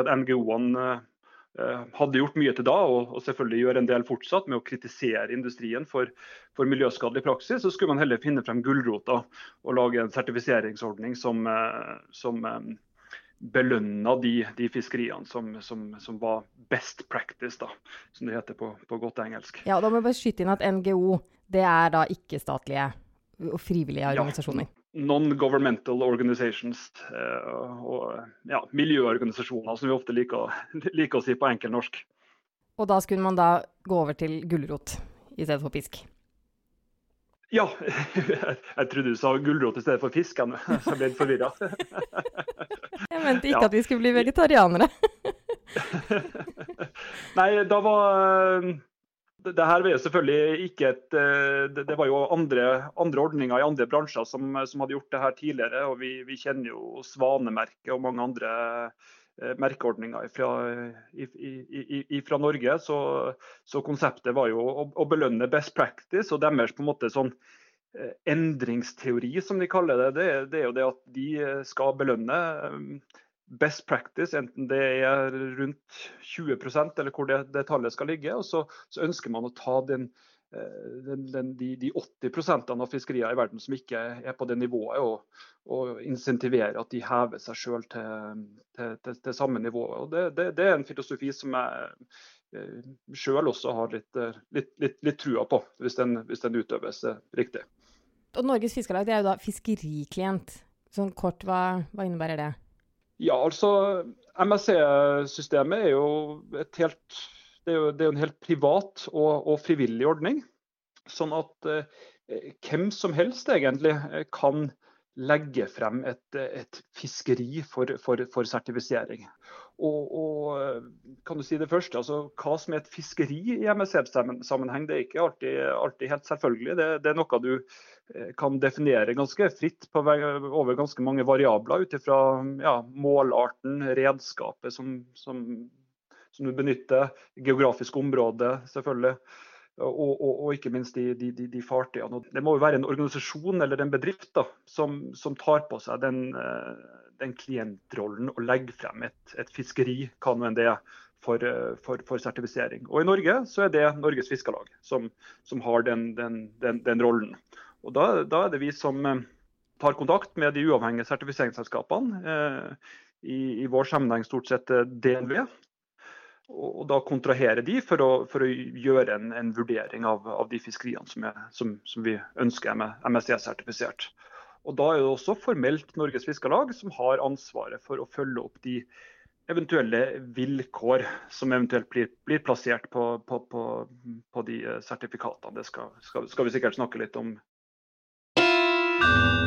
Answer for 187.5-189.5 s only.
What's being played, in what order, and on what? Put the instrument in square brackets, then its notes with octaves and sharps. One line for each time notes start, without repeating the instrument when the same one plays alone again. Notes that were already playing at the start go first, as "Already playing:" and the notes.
[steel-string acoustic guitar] E4 F4 [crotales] E7
[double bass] G#1 E2 [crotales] D6 F#6 G6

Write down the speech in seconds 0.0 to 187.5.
at NGO-ene Eh, hadde gjort mye til da, og, selvfølgelig gjør en del fortsatt, med å kritisere industrien for, for miljøskadelig praksis, så skulle man heller finne frem gulrota og lage en sertifiseringsordning som, eh, som eh, belønna de, de fiskeriene som, som, som, var best practice, da, som det heter på, på godt engelsk. Ja, Da må jeg bare skyte inn at NGO det er da ikke-statlige og frivillige organisasjoner? Ja non-governmental organizations eh, og ja, miljøorganisasjoner, som vi ofte liker, liker, å si på enkel norsk. Og da skulle man da gå over til gulrot i stedet for pisk? Ja, jeg, jeg trodde du sa gulrot i stedet for fisk, så jeg ble litt forvirra. jeg mente ikke ja. at vi skulle bli vegetarianere. Nei, da var det her var jo selvfølgelig ikke et eh, Det var jo andre, andre ordninger i andre bransjer som, som, hadde gjort det her tidligere. og Vi, vi kjenner jo Svanemerket og mange andre eh, merkeordninger fra, fra Norge. Så, så, konseptet var jo å, å, belønne best practice og deres på en måte sånn eh, endringsteori, som de kaller det. Det, det er jo det at de skal belønne best practice, enten det er rundt 20% eller hvor det, det tallet skal ligge. og så, så, ønsker man å ta den, eh, den, den, de, de, 80% av fiskeriene i verden som ikke er på det nivået, og, og insentivere at de hever seg sjøl til, til, til, til, samme nivå. Og det, det, det, er en filosofi som jeg eh, sjøl også har litt, eh, litt, litt, litt, trua på, hvis den, hvis den utøves riktig. Og Norges Fiskarlag det er jo da fiskeriklient. Sånn kort, hva, hva innebærer det? Ja, altså MSC-systemet er helt det er jo, er en helt privat og, og, frivillig ordning. Sånn at eh, hvem som helst egentlig eh, kan legge frem et, et fiskeri for, for, for sertifisering. Og, og, kan du si det første, altså Hva som er et fiskeri i MSC-sammenheng, det er ikke alltid, alltid helt selvfølgelig. Det, det, er noe du eh, kan definere ganske fritt på, over ganske mange variabler ut ifra ja, målarten, redskapet som, som, som, du benytter, geografisk område selvfølgelig og, og, og, ikke minst de, de, de, fartøyene. Det må jo være en organisasjon eller en bedrift da, som, som, tar på seg den, eh, den klientrollen og legger frem et, et fiskeri, hva nå enn det er, for, eh, for, for, sertifisering. Og I Norge så er det Norges Fiskarlag som, som har den, den, den, rollen. Og da, da, er det vi som eh, tar kontakt med de uavhengige sertifiseringsselskapene. i, i vår sammenheng stort sett DNV. Og, da kontrahere de for å, for å gjøre en, en vurdering av, av, de fiskeriene som, er, som, som vi ønsker er MSC-sertifisert. Og Da er det også formelt Norges Fiskarlag som har ansvaret for å følge opp de eventuelle vilkår som eventuelt blir, blir plassert på, på, på, på, de sertifikatene. Det skal, skal, skal, vi sikkert snakke litt om,